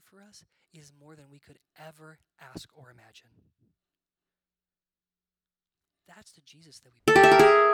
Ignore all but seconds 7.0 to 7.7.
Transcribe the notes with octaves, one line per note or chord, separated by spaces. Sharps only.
A4
G4
E5
A#4
G#4